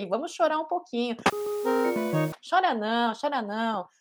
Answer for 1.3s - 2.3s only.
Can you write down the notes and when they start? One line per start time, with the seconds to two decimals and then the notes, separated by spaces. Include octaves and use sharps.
1.32 G#4
1.46 G#4
1.65 C4 A#4
1.85 F4 D5 C#7
1.96 A3 B4
2.13 D#3 D#4 C#5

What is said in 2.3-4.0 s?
Chora não, chora não,